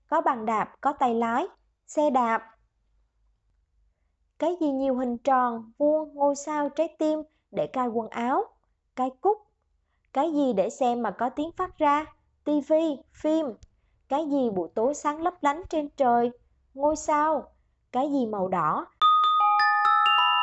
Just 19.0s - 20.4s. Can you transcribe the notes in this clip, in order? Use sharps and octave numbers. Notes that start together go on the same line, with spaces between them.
D#6
D#6
G#5
A6
E6
F7
B5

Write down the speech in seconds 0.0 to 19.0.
có bàn đạp, có tay lái? Xe đạp. Cái gì nhiều hình tròn, vuông, ngôi sao, trái tim để cài quần áo? Cái cúc. Cái gì để xem mà có tiếng phát ra? Tivi, phim. Cái gì buổi tối sáng lấp lánh trên trời? Ngôi sao. Cái gì màu đỏ,